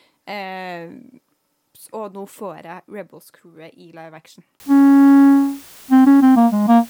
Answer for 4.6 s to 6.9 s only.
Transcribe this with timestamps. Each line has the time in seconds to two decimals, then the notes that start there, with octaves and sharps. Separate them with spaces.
4.68 C#4
5.91 C4
6.06 C#4
6.22 C4
6.36 A#3
6.52 G#3
6.68 A#3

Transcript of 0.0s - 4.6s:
Eh, og nå får jeg Rebels-crewet i live action.